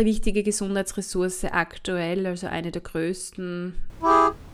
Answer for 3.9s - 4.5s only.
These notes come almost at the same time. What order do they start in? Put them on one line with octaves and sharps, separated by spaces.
E4 G4 G#4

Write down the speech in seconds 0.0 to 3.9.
wichtige Gesundheitsressource aktuell, also eine der größten,